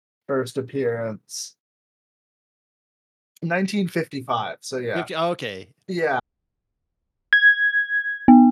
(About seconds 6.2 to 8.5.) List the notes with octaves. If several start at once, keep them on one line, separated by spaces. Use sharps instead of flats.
G#6
B3